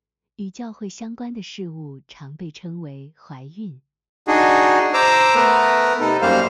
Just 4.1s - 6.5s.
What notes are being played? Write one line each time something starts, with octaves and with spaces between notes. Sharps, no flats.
D4 D#4 F#4 G#4
C5 A#5 D6 E6
A3 B3 A#4 B4
C3 D#4 A4
F#2 G3 A#3 C5 F5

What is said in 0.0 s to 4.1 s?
与教会相关的事物常被称为怀孕、